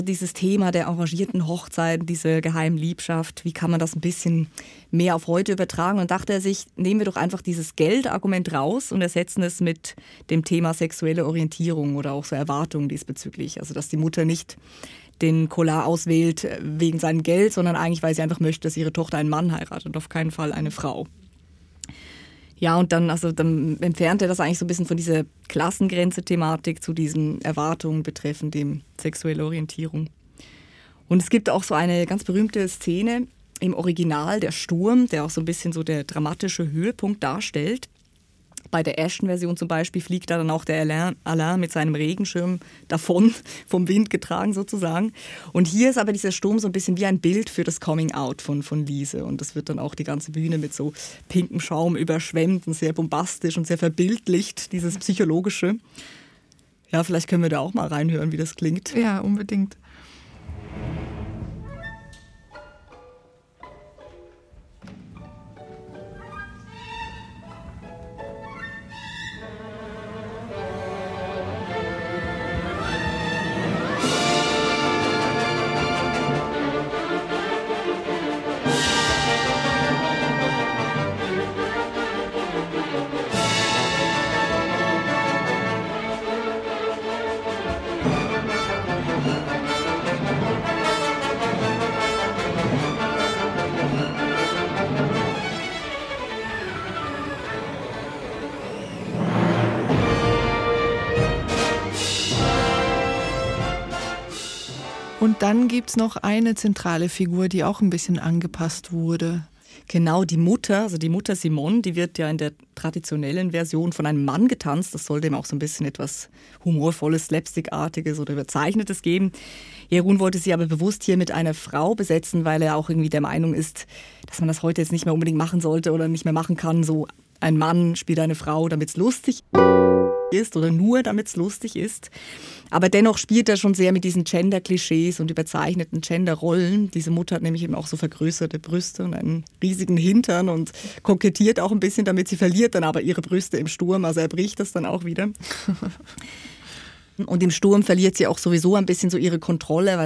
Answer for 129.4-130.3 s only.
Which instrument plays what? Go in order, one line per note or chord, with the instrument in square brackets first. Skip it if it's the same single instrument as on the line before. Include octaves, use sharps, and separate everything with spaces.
[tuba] F#2 [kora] G4 B4